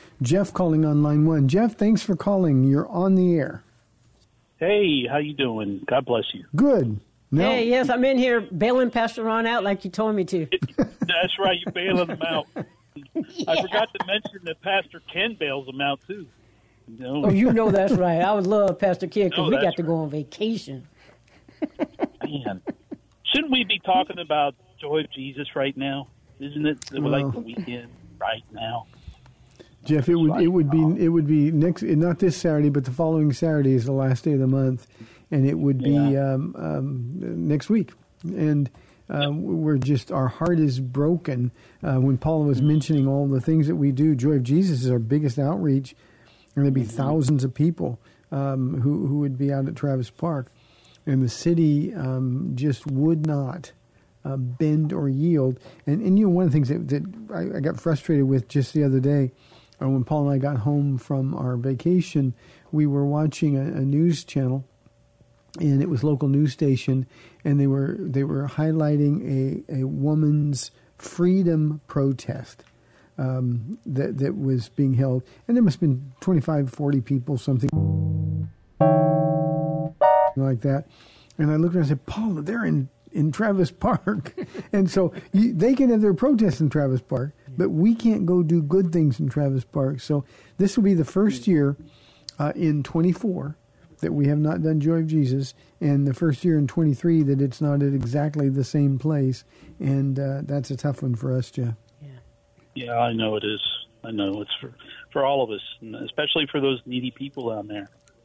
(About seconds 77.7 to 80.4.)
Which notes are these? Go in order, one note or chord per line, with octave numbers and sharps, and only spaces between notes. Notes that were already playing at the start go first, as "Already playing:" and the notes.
G2 D#3
D3 E3 D#4 C#5 E5 G5
D5 D#5 F#5 A#5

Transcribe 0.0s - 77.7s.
Jeff calling on line one. Jeff, thanks for calling. You're on the air. Hey, how you doing? God bless you. Good. Now, Hey, yes, I'm in here bailing Pastor Ron out like you told me to. That's right, you bailing them out. I forgot to mention that Pastor Ken bails them out too. You know, Oh, you know that's right. I would love Pastor Kid because No, we got to go on vacation. man. Shouldn't we be talking about joy of Jesus right now? Isn't it Well. like the weekend right now? Jeff, it would it would be it would be next not this Saturday, but the following Saturday is the last day of the month, and it would be Yeah. um, um, next week. And uh, we're just our heart is broken. Uh, when Paula was mentioning all the things that we do, Joy of Jesus is our biggest outreach, and there'd be thousands of people um, who who would be out at Travis Park, and the city um, just would not uh, bend or yield. And, and you know, one of the things that, that I, I got frustrated with just the other day, uh, when Paul and I got home from our vacation, we were watching a, a news channel, and it was local news station, and they were they were highlighting a, a woman's freedom protest um, that that was being held, and there must have been 25, 40 people, something